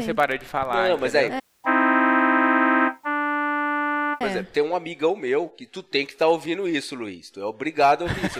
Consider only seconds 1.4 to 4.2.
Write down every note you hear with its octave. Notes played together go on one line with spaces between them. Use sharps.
C4 D#4 E4
D4